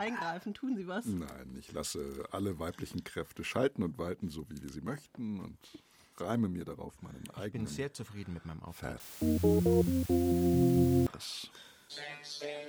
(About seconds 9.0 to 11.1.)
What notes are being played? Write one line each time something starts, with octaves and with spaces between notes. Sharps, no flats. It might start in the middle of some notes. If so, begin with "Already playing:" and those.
F2 A#3 D#4
F3 D#4 G#4
F2 F4 A#4
F2 C4
F2 C4 F4
F3
C3
F2